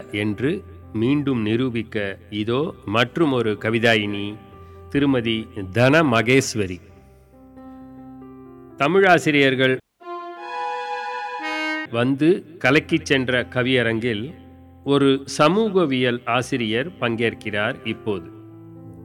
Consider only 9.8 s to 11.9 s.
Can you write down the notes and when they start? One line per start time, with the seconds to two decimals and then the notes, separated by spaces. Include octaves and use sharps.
10.02 F4
10.39 B4 G#5 A5
11.42 D#4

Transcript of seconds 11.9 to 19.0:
வந்து கலக்கிச் சென்ற கவியரங்கில் ஒரு சமூகவியல் ஆசிரியர் பங்கேற்கிறார் இப்போது.